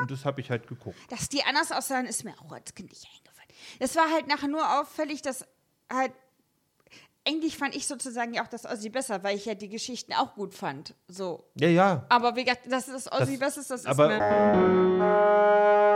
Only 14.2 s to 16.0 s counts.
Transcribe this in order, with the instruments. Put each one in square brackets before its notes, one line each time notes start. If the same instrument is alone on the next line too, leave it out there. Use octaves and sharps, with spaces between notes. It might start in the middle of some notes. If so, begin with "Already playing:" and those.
Already playing: [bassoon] G#2
[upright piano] G#3
F#3
[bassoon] G#3